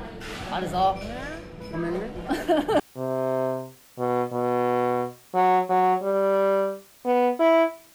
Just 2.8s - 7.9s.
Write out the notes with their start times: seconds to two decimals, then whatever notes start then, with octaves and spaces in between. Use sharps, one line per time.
2.96 C3
3.99 B2
4.32 B2
5.34 F#3
5.69 F#3
6.03 G3
7.05 B3
7.40 E4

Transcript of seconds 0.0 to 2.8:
あるぞ。ごめんね。